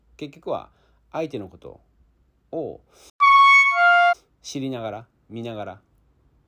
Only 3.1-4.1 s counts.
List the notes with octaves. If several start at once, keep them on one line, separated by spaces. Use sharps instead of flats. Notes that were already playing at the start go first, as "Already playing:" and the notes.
C#6
F5